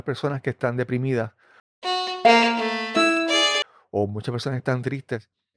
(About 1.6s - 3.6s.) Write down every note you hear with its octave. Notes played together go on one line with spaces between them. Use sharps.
F#4
A#3 C5 F5
A3
E4 E6
G#4 D5